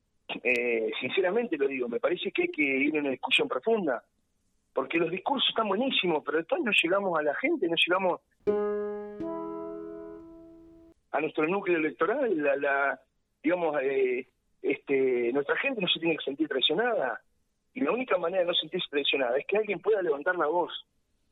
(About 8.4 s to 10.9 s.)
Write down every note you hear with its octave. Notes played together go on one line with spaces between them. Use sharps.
G#3 G#4
E4